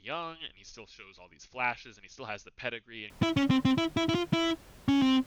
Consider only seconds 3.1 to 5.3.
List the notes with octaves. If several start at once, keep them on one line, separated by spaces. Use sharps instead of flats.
E4
C#4
C4
C4
E4
E4
E4
F4
E4
C#4
C4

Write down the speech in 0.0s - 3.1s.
young and he still shows all these flashes and he still has the pedigree and